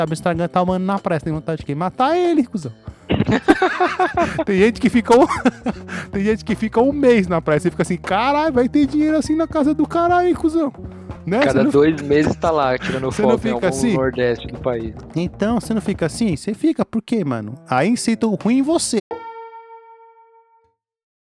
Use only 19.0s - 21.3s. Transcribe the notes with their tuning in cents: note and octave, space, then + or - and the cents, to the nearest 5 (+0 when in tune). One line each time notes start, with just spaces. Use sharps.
A#4 -45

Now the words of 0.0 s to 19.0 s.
abre o Instagram, tá o mano na praia, você tem vontade de quê? Matar ele, cuzão. tem gente que fica um... tem gente que fica um mês na praia, você fica assim, caralho, vai ter dinheiro assim na casa do caralho, hein, cuzão. Né? Cada não dois meses tá lá tirando foto algum assim? nordeste do país. Então, você não fica assim? Você fica, por quê, mano? Aí incita o ruim em você.